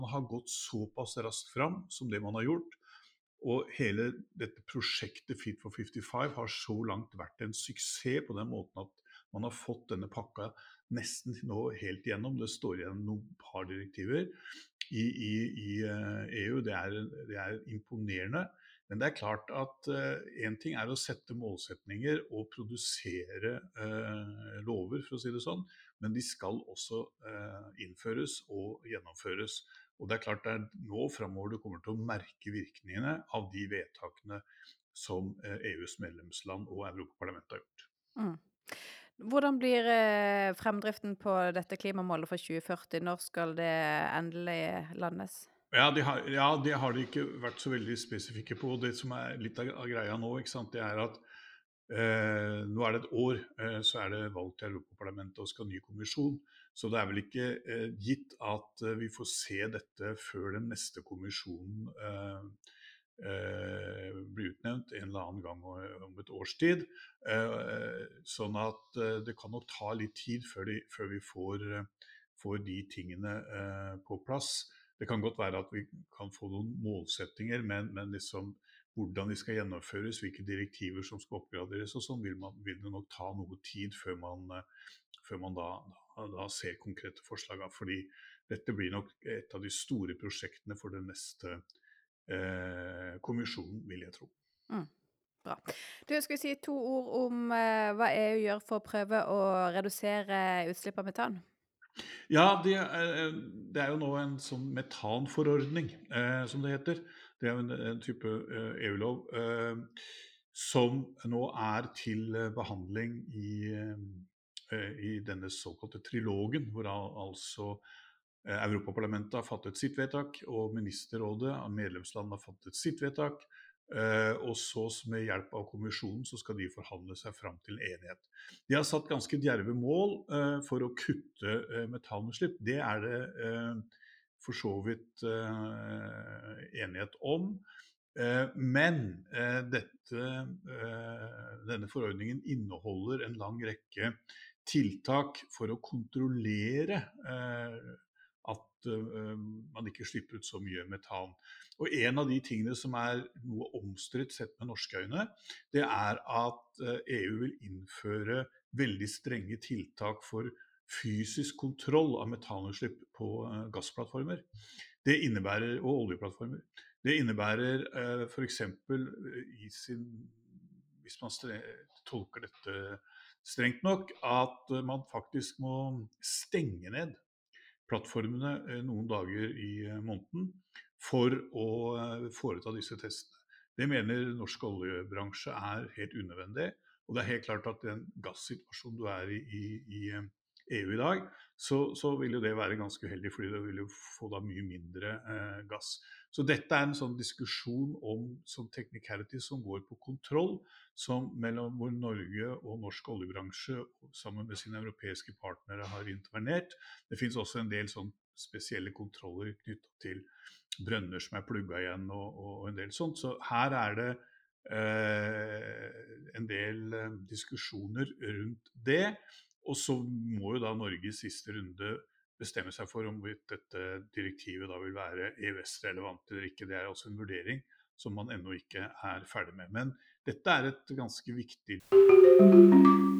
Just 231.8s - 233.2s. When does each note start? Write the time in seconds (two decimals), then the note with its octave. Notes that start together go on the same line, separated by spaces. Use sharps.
231.92 G4
232.09 F#4
232.24 C5
232.39 G3
232.52 F4
232.72 C#4
232.85 D6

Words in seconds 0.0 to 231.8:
man har gått såpass raskt fram som det man har gjort, og hele dette prosjektet Fit for 55 har så langt vært en suksess på den måten at man har fått denne pakka nesten nå helt gjennom. Det står igjen noen par direktiver i, i, i EU. Eh, e det er, det er imponerende. Men det er klart at én uh, ting er å sette målsetninger og produsere uh, lover, for å si det sånn, men de skal også uh, innføres og gjennomføres. Og det er klart det er nå framover du kommer til å merke virkningene av de vedtakene som EUs medlemsland og Europaparlamentet har gjort. Mm. Hvordan blir fremdriften på dette klimamålet for 2040? Når skal det endelig landes? Ja det, har, ja, de har de ikke vært så veldig spesifikke på. Det som er litt av, greia nå, det er at eh, nå er det et år, eh, så er det valg til Europaparlamentet og skal ny kommisjon. Så det er vel ikke eh, gitt at eh, vi får se dette før den neste kommisjonen eh, eh, blir utnevnt en eller annen gang om et års tid. sånn at det kan nok ta litt tid før, de, før vi får, får, de tingene på plass. Det kan godt være at vi kan få noen målsettinger, men, men liksom hvordan de skal gjennomføres, hvilke direktiver som skal oppgraderes og sånn, vil, vil, det nok ta noe tid før man, før man da, da, da, ser konkrete forslag. Fordi dette blir nok et av de store prosjektene for den neste eh, kommisjonen, vil jeg tro. Mm. Bra. Du, skal si to ord om eh, hva EU gjør for å prøve å redusere utslipp av metan? Ja, det er, det er, jo nå en sånn metanforordning, eh, som det heter. Det er jo en, en type eh, EU-lov eh, som nå er til behandling i, eh, i denne såkalte trilogen, hvor altså eh, Europaparlamentet har fattet sitt vedtak, og Ministerrådet av medlemslandene har fattet sitt vedtak. Uh, og så med hjelp av kommisjonen så skal de forhandle seg fram til enighet. De har satt ganske djerve mål uh, for å kutte uh, metanutslipp. Det er det for så vidt enighet om. men dette, denne forordningen inneholder en lang rekke tiltak for å kontrollere at uh, man ikke slipper ut så mye metan. Og En av de tingene som er noe omstridt sett med norske øyne, det er at uh, EU vil innføre veldig strenge tiltak for fysisk kontroll av metanutslipp på uh, gassplattformer. Det innebærer, og oljeplattformer. Det innebærer uh, f.eks. i sin Hvis man tolker dette strengt nok, at man faktisk må stenge ned plattformene eh, noen dager i eh, måneden for å eh, foreta disse testene. Det mener norsk oljebransje er helt unødvendig. Og det er helt klart at den gassituasjonen du er i i, i EU i dag, så, så, vil jo det være ganske uheldig, fordi det vil jo få da mye mindre eh, gass. Så dette er en sånn diskusjon om sånn technicality som går på kontroll, som mellom hvor Norge og norsk oljebransje sammen med sine europeiske partnere har intervenert. Det finnes også en del sånn spesielle kontroller knytta til brønner som er plugga igjen og, og, en del sånt. Så her er det eh, en del eh, diskusjoner rundt det. Og så må jo da Norge i siste runde bestemme seg for om dette direktivet da vil være EØS-relevant eller ikke. Det er altså en vurdering som man ennå ikke er ferdig med. Men dette er et ganske viktig